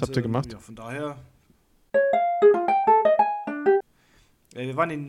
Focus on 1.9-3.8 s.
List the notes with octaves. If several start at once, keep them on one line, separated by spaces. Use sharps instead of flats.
C#5
F5
G#4
F4
G5
A4
D#5
G#5
D4
G4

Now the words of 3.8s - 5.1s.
Äh, wir waren in